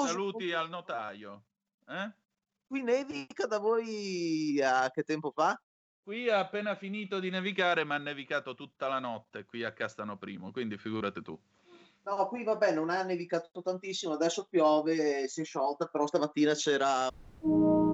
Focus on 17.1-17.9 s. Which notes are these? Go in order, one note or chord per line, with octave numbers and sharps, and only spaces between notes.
A#2 F3 G#3 D#4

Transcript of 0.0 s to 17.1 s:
Beh, saluti al notaio. Eh? Qui nevica da voi a che tempo fa? Qui ha appena finito di nevicare, ma ha nevicato tutta la notte qui a Castano Primo, quindi figurate tu. No, qui vabbè, non ha nevicato tantissimo, adesso piove, si è sciolta, però stamattina c'era